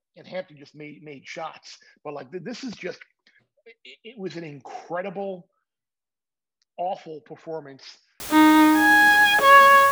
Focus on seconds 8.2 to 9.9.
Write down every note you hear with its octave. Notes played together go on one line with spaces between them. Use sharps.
D#4
G#5
C#5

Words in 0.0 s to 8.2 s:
and Hampton just made made shots. But like this is just it, it was an incredible, awful performance